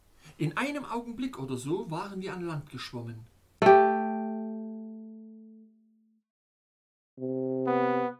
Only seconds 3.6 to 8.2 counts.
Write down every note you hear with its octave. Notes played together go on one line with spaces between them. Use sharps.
A3 G4
C3
B3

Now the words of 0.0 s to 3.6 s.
In einem Augenblick oder so waren wir an Land geschwommen.